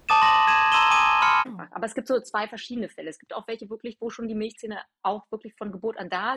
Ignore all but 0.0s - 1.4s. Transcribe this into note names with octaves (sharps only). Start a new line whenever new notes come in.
A5 D6 D#6 A6 D#7 E7
C6 A#6 F#7
G#6 D#7 E7
A#5 C6 E6 D#7 E7 G7
G#5 D6 D#6 D#7
B5 C6 F6 C#7